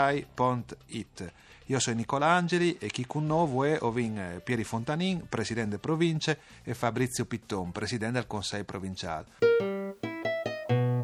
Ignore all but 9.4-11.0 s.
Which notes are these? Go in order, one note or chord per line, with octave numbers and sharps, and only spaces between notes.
A#4
G3
E4
E5
D#5
B2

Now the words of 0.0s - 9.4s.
Io sono Nicola Angeli e chi con noi è Ovin eh, Pieri Fontanin, presidente province, e Fabrizio Pitton, presidente del Consiglio provinciale.